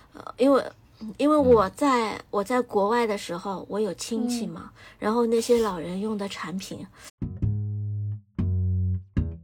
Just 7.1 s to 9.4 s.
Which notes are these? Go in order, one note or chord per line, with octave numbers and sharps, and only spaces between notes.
F#2
G#2
F#2
E2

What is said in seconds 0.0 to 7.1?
呃，因为。因为我在我在国外的时候，我有亲戚嘛，然后那些老人用的产品，